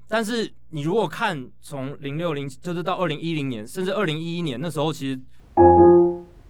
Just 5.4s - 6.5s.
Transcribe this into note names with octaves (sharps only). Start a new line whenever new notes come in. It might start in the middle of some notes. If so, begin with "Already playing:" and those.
F2 G#5
F3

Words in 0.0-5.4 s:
但是你如果看从零六零，就是到二零一零年，甚至二零一一年那时候，其实